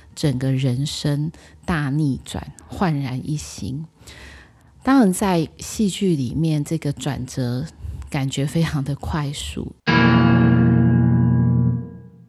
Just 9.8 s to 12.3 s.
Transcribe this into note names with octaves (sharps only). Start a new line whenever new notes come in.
B1 F2 E3 A#3